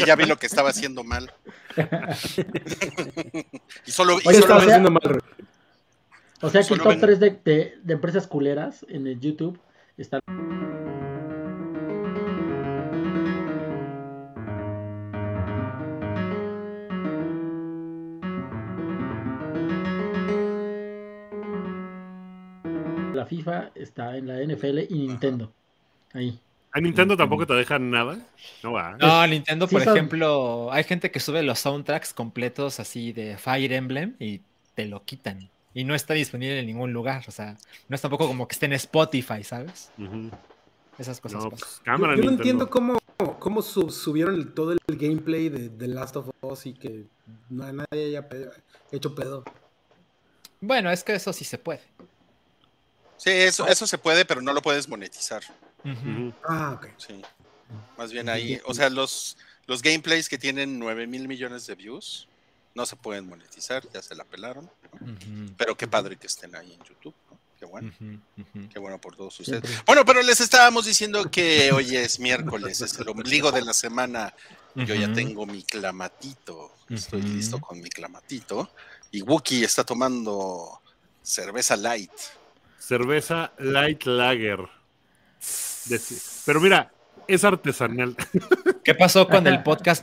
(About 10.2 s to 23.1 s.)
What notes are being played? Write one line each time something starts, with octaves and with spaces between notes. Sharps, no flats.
F#3
E3
F#3
D#3
D#3
C#3
C#3
D#3
D#3
F#3
E3
D#3
G#3
F#3
G#3
F#3
E3
C#3
C#3
D#3
E3
F#3
E3
F#3
E3
D#3
D#3
C#3
A2
G#2
G#2
G#2
G#2
F#2
G#2
C3
D#3
G#2
F#3
G#3
F#3
D#3
E3
F#3
C3
A2
F#3
E3
F#3
C3
A2
C3
D#3
E3
F#3
F#3
G#3
F#3
G#3
G#3
G#3
F#3
F#3
E3
D#3
E3
F#3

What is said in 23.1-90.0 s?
la FIFA, está en la NFL y Nintendo. Ahí. A Nintendo tampoco te dejan nada. No va. No, Nintendo, Sí por son- ejemplo, hay gente que sube los soundtracks completos así de Fire Emblem y te lo quitan. Y no está disponible en ningún lugar. O sea, no es tampoco como que esté en Spotify, ¿sabes? Esas cosas No, pues, Yo, cámara, yo no Nintendo. entiendo cómo, cómo su- subieron el- todo el gameplay de The Last of Us y que no, nadie haya pe- hecho pedo. Bueno, es que eso sí se puede. Sí, eso, eso se puede, pero no lo puedes monetizar. Ujú. Ah, ok. Sí. Más bien ahí, o sea, los, los gameplays que tienen 9 mil millones de views no se pueden monetizar, ya se la pelaron. Pero qué padre que estén ahí en YouTube. ¿no? Qué bueno, qué bueno por todos ustedes. Siempre. Bueno, pero les estábamos diciendo que hoy es miércoles, es el ombligo de la semana. Yo ya tengo mi clamatito, estoy listo con mi clamatito. Y Wookie está tomando cerveza light. Cerveza Light Lager. Pero mira, es artesanal. ¿Qué pasó con el podcast